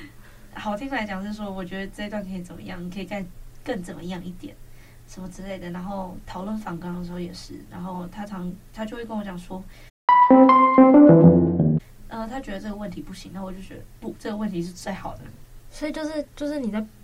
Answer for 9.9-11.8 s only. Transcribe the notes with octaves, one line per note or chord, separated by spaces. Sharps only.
B5
C4
C6
C4
D4
E3
F2
D#2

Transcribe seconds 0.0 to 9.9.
好听来讲是说，我觉得这段可以怎么样，你可以再更怎么样一点。什么之类的，然后讨论访纲的时候也是，然后他常他就会跟我讲说，